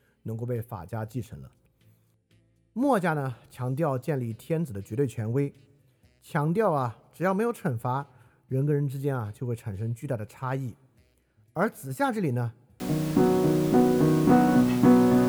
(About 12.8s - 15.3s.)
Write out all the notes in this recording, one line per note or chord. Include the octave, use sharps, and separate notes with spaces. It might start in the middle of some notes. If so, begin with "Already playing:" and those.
Already playing: F#3 B3 F#4
D#3
F#3 B3 F#4
D#3
F#3 B3 F#4
D#3
F#3 B3 F#4
B2
F#3 B3
B2